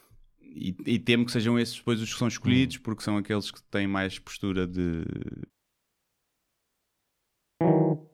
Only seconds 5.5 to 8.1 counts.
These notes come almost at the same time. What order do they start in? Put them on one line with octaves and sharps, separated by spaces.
E3 F#3 D#3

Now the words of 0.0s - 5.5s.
E, e temo que sejam esses depois os que são escolhidos, porque são aqueles que têm mais postura de.